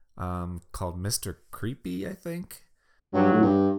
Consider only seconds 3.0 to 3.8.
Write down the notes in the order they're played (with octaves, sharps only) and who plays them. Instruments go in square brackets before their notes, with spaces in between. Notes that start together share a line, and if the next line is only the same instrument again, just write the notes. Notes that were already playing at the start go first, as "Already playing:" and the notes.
[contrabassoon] G2 [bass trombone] F#3
[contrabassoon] A2
G2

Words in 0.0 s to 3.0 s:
um, called Mr. Creepy, I think.